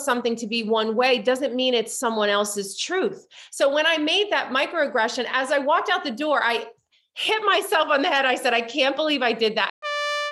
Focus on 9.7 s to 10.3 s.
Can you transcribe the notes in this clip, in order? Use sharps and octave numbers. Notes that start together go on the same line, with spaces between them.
D5